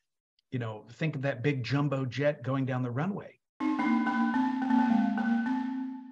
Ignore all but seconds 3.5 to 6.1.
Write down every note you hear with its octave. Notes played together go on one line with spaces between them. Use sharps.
C4 D#4
A#3 D4
A#3 D4
C4
A#3
C4
A#3
G#3
A#3
C4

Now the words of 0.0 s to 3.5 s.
you know, think of that big jumbo jet going down the runway.